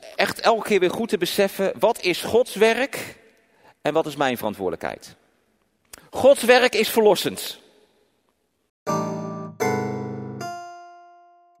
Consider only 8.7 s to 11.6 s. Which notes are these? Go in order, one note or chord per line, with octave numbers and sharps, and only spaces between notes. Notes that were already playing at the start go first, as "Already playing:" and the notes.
A1 G3 D4 D#4
C2 G#2 A4 B4 F#5 C6
F4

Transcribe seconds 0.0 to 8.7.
echt elke keer weer goed te beseffen, wat is Gods werk en wat is mijn verantwoordelijkheid? Gods werk is verlossend.